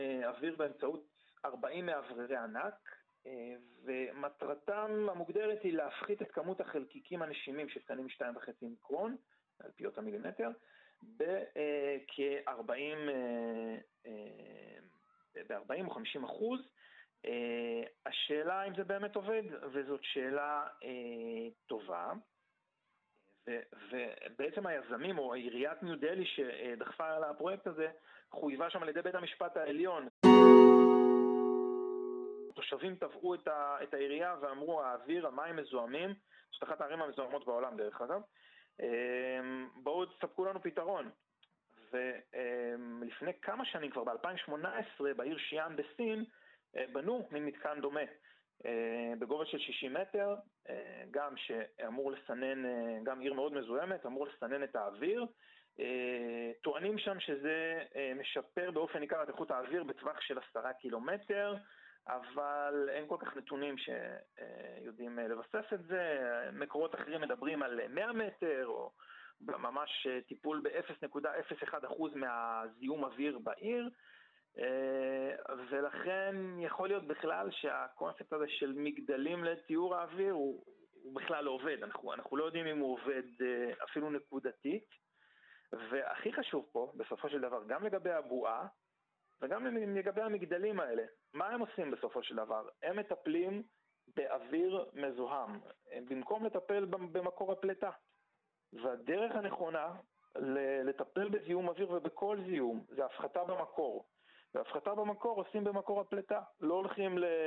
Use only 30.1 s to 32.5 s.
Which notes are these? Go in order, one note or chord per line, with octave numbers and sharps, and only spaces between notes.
B3 F#4 G#4 F#5 A#5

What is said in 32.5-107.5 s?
תושבים תבעו את, ה, את העירייה ואמרו האוויר, המים מזוהמים, זאת אחת הערים המזוהמות בעולם דרך אגב. אה, בואו תספקו לנו פתרון. ולפני כמה שנים, כבר ב-2018, בעיר שיאן בסין, אה, בנו מין מתקן דומה אה, בגובה של 60 מטר, אה, גם שאמור לסנן, גם עיר מאוד מזוהמת, אמור לסנן את האוויר. טוענים שם שזה משפר באופן ניכר את איכות האוויר בטווח של עשרה קילומטר, אבל אין כל כך נתונים שיודעים לבסס את זה. מקורות אחרים מדברים על 100 מטר, או ממש טיפול ב-0.01% מהזיהום אוויר בעיר. אה, ולכן יכול להיות בכלל שהקונספט הזה של מגדלים לטיהור האוויר הוא, הוא בכלל לא עובד, אנחנו, אנחנו לא יודעים אם הוא עובד אה, אפילו נקודתית. והכי חשוב פה, בסופו של דבר, גם לגבי הבועה וגם לגבי המגדלים האלה, מה הם עושים בסופו של דבר? הם מטפלים באוויר מזוהם, במקום לטפל במקור הפליטה. והדרך הנכונה לטפל בזיהום אוויר ובכל זיהום זה הפחתה במקור. והפחתה במקור עושים במקור הפליטה. לא הולכים,